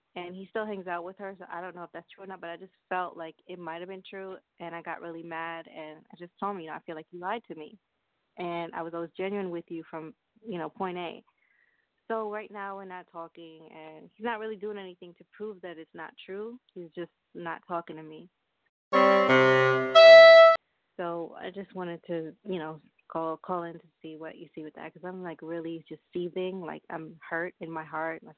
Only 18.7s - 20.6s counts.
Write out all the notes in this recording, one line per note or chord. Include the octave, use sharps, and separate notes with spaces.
G3 C4 C#5
C3
E5